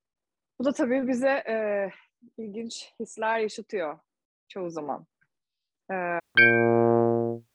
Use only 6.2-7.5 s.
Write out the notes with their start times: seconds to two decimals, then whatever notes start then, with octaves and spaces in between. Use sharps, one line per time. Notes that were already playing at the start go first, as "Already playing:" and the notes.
6.37 A#2 G6 C#7 D7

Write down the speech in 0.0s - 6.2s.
Bu da tabii bize e, ilginç hisler yaşatıyor çoğu zaman. E,